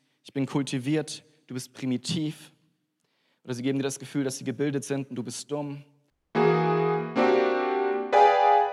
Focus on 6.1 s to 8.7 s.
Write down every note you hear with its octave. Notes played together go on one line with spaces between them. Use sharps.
E3 A#3 F#4 G#4
A#3 C4 D4 F#4 G4
G#4 B4 D5 F5 G5 G#5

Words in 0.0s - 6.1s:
Ich bin kultiviert, du bist primitiv. Oder sie geben dir das Gefühl, dass sie gebildet sind und du bist dumm.